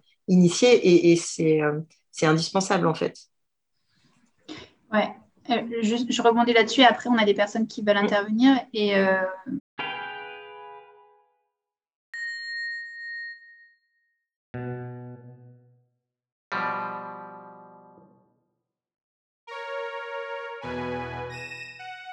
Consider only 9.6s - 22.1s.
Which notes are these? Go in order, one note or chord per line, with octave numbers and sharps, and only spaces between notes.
G#4 B4 F5 G5
A#6
B2
B2 F3 G3
A#4 C#5
E2 B2 B4 G#5
A#6 D#7 E7
F#5